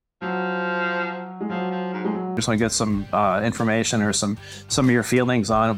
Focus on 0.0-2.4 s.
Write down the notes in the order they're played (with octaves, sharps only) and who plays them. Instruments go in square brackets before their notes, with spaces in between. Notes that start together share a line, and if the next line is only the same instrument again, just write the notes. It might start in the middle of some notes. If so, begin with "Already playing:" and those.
[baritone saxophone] F3 [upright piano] F#3
[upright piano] G#3
[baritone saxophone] F3 [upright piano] F#3
[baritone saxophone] F3
G#2
[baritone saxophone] F2 [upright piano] G#3
[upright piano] F#3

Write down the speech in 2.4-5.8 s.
just want to get some uh, information or some some of your feelings on